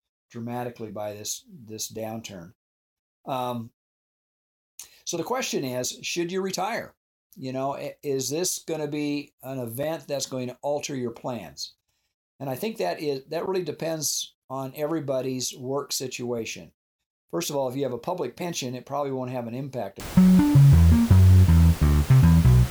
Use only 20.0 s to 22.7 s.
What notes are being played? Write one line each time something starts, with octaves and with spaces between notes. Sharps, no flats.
F#3
D4
C#3
E2
A#3
F#2
E2
D2
C3
E2
B1